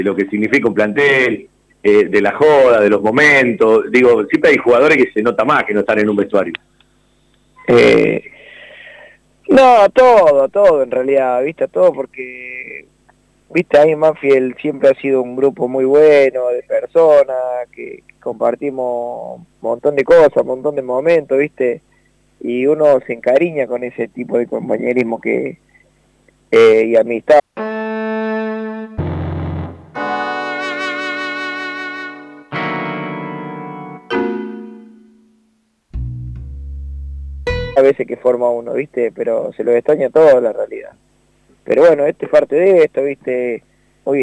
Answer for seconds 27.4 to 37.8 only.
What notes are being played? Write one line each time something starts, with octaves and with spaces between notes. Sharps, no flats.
A3
F2 C3 D#3 F3
D3 G#3 B3 F#4
D3 D#3 F#3 A#3 B3 E4
A3 B3 C#4 F4 F#4 A#4
B1
C#2
E1 E2 B4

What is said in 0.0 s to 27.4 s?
lo que significa un plantel, de la joda, de los momentos. Digo, siempre hay jugadores que se nota más que no están en un vestuario. Eh, no, todo, todo en realidad, viste, todo porque, viste, ahí Manfield siempre ha sido un grupo muy bueno de personas, que compartimos un montón de cosas, un montón de momentos, viste, y uno se encariña con ese tipo de compañerismo que eh, y amistad